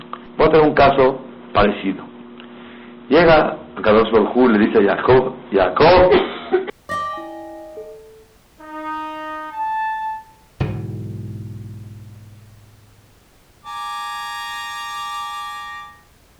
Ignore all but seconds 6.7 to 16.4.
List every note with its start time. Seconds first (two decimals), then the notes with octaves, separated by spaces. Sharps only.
6.89 D5 D#5 G5 D6 A#6
7.13 E4 G#5
7.77 A4
8.59 D#4
9.51 A5
10.60 B1 G#2 D3 E3
13.66 G#5 A#5 D6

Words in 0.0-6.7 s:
Voy a tener un caso parecido. Llega a Kadosh le dice a Jacob, Jacob,